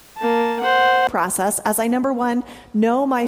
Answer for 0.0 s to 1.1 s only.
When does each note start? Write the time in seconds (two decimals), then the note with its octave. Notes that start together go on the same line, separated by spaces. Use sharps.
0.17 A#3 A5
0.60 C5 F#5